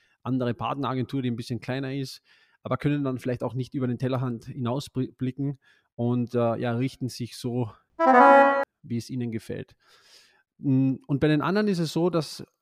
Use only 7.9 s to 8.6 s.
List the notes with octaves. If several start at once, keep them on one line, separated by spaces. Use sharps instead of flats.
E4
C4
B3
C#4